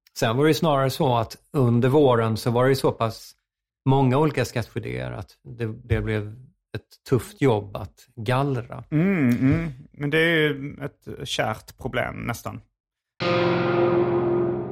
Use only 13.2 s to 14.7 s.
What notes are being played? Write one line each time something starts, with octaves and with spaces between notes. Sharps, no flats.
C2 F3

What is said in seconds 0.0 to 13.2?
sen var det snarare så att under våren så var det ju så pass många olika sketchidéer att det, det blev ett tufft jobb att gallra. Mm, mm. Men det är ju ett kärt problem nästan.